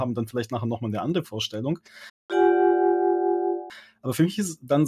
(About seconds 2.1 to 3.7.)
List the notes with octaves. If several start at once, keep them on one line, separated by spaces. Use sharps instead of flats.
F4 G4 D5 F#5 G#5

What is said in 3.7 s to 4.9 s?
Aber für mich ist dann